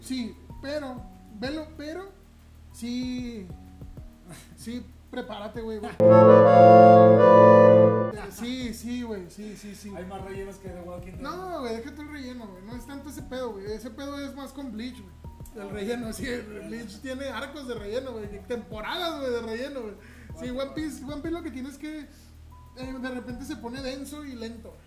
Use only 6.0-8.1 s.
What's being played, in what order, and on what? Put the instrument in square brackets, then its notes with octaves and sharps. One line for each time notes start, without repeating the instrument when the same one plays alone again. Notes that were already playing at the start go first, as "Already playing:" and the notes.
Already playing: [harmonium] A2 F3
A4 C#5
B4 D5
A2 F3 C#5 F5
A2 F3 B4 D5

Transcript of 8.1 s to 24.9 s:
Sí, sí, güey, sí, sí, sí. Hay más rellenos que The Walking Dead. No, güey, déjate el relleno, güey. No es tanto ese pedo, güey. Ese pedo es más con Bleach, güey. El relleno, sí, el Bleach tiene arcos de relleno, güey. Temporadas, güey, de relleno, güey. Sí, One Piece, One Piece lo que tiene es que eh, de repente se pone denso y lento.